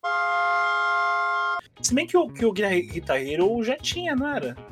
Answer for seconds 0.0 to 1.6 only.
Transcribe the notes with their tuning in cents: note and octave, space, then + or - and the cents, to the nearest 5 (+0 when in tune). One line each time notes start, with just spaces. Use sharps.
G#4 +0 F5 +0 C6 +35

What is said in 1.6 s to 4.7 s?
Se bem que o, que o Guitar Hero já tinha, não era?